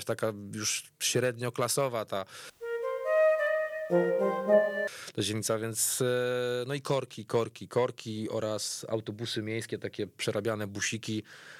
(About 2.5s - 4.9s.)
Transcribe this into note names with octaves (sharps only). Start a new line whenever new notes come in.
A#4
C5
D#5
D5
D#5
F3 A#4
G3 C5
G#3 D#5
D5